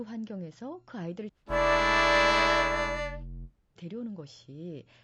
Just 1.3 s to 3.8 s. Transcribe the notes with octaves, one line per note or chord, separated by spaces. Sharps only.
F1 G#3 A3 D4 E4 D5